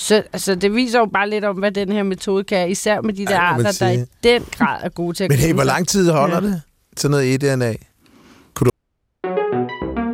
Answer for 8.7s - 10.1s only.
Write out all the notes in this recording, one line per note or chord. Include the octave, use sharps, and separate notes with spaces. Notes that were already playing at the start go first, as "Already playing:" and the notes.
F#3
G#4
B2
B5
C2
A#3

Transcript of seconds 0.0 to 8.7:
Så altså, det viser jo bare lidt om, hvad den her metode kan, især med de der man arter, der i den grad er gode til at Men hey, hvor lang tid holder Ja. det? Sådan noget eDNA? Kunne